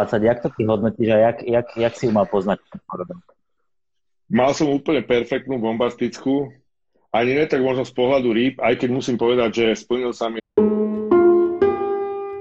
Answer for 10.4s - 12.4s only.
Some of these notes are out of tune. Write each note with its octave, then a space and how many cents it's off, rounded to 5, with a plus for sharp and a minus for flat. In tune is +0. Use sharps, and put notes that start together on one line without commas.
G#3 +45
F4 +0
G4 +30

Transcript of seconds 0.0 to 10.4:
Jak to ty hodnotíš a jak, jak, jak si ju mal poznať? Mal som úplne perfektnú, bombastickú ani ne tak možno z pohľadu rýb, aj keď musím povedať, že splnil sa mi